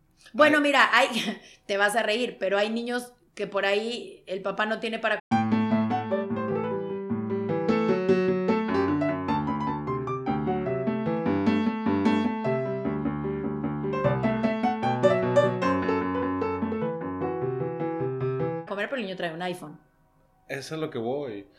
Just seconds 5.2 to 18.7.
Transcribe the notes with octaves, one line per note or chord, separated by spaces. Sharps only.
A2 G5
A3
A2 E5
A3 F#5
G3 D5
A2
C5
E3 G4
A4
B4
G3
G3
A2
G3
E3
A3 A4
F#3
F#3
F#3
A3 A4
F#2
G4
D3
E5
F#2
D2 A5
D2 B5
B5
D2 A5
C3 C6
C3 D6
D2 G5
F#3 F#5
C3 E5
A3
E3
G2
A3
A3
G2
A3
A3
C3 E5
G3
D2
D2
G3
D2
D2
G3
C5
C2 D5
A3 E5
A3 E5
A3 F#5
B2 G5
F#3 D5
E5
B2
D5
F#3
F#2 C5
F#2
A4
F#2
B4
F#2
F#2 A4
A3
A4
E3 B4
F#2
E3 F#4
C3
E3
E3
C3
C3
E3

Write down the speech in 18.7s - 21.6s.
comer, pero el niño trae un iPhone. eso es lo que voy.